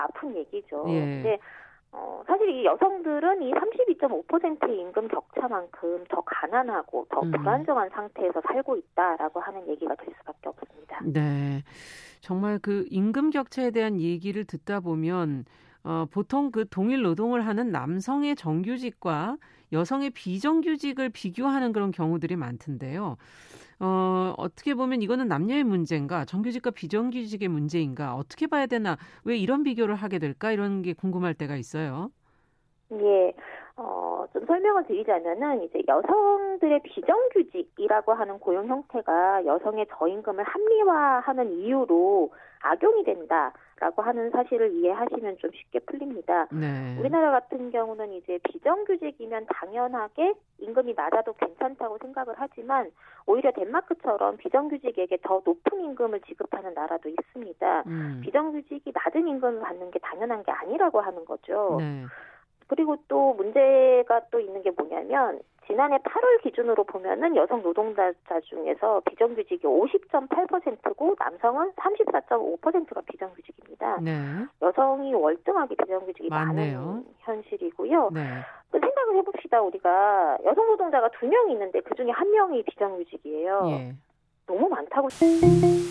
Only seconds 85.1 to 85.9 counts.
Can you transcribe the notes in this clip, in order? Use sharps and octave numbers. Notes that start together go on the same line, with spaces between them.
E4
C2 C3 E3 F4
F4